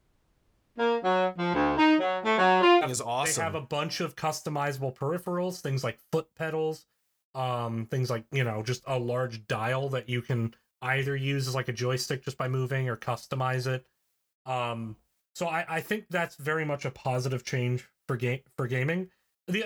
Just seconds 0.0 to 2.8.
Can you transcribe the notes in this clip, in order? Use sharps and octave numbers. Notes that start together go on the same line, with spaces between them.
A#3
F#3
F3
D2
D#4
F#3
A3
F#3
F4